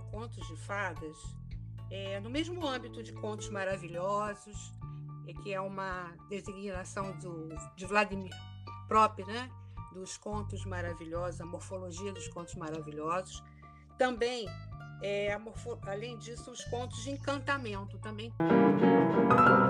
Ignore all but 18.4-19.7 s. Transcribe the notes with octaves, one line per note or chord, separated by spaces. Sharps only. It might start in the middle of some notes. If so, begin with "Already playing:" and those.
Already playing: E3
G3 A#3 C#4
D3
F#3 A#3 C#4
E3
G3 A#3 C#4
B2 D#6
E6
G3 C4 F6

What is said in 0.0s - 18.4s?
contos de fadas é, no mesmo âmbito de Contos Maravilhosos, é, que é uma designação do, de Vladimir próprio, né? dos Contos Maravilhosos, a morfologia dos Contos Maravilhosos. Também, é, morfo... além disso, os contos de encantamento também